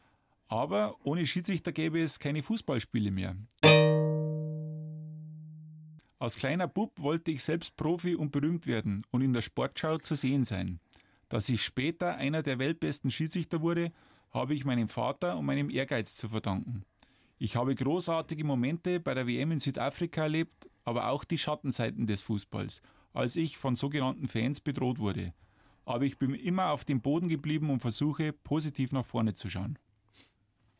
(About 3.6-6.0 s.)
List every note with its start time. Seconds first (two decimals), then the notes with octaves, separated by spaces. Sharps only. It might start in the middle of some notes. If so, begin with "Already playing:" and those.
3.63 D#3 D5 D#5